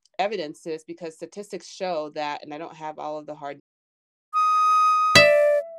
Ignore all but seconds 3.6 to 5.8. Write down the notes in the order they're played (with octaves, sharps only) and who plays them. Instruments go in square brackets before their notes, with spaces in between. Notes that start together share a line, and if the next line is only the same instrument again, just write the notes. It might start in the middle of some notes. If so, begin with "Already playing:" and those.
[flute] D#6
[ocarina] D5 [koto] E5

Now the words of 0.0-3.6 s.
evidence to this because statistics show that, and I don't have all of the hard